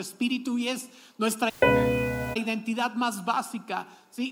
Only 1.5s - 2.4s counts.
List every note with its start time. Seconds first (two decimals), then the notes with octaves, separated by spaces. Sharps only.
1.62 C#2 B2 B4